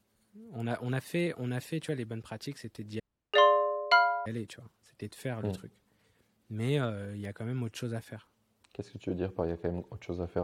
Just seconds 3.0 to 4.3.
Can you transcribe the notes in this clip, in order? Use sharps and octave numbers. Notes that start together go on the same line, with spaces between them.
G#4 D5 F5 C6
F5 B5 F6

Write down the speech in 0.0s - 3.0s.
on a, on a fait, on a fait, tu vois, les bonnes pratiques, c'était d'y